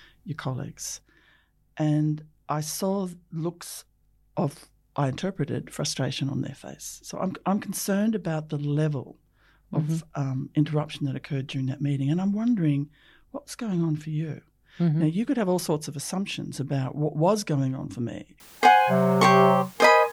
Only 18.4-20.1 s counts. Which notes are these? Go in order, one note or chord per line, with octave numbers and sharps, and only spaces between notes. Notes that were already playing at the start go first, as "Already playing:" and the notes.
C5 F#5 G#5
C3 F#3
G4 C5 C#6
A#4 C5 D#5 G#5 B5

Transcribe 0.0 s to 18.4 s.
your colleagues. And I saw looks of I interpreted frustration on their face. So I'm I'm concerned about the level of mm-hmm. um, interruption that occurred during that meeting. And I'm wondering what's going on for you. Mm-hmm. Now, you could have all sorts of assumptions about what was going on for me.